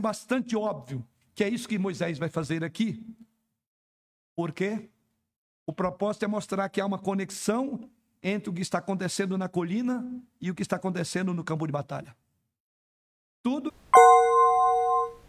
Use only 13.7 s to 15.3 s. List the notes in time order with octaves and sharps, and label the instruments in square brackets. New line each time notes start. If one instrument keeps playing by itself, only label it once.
[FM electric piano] A#4 F#5 C6